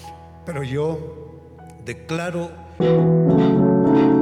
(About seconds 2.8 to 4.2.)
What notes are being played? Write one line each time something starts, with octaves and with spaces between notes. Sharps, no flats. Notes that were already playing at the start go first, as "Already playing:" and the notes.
Already playing: E3 B3 F#4
E3 B3 F#4
C#3 F#3 A3
C#3 F#3 A3
C#3 F#3 A3 D#4 F#4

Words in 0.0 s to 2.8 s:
Pero yo declaro